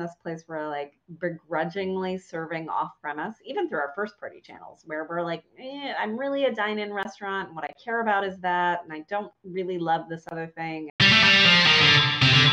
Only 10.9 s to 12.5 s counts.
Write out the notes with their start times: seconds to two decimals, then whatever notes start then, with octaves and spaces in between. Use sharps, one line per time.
11.01 G3
11.12 A3
11.24 G3
11.45 F3
11.66 D#3
11.81 D3
12.22 C3
12.33 D3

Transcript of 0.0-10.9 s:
this place where like begrudgingly serving off premise, even through our first party channels, where we're like, eh, I'm really a dine in restaurant. And what I care about is that. And I don't really love this other thing.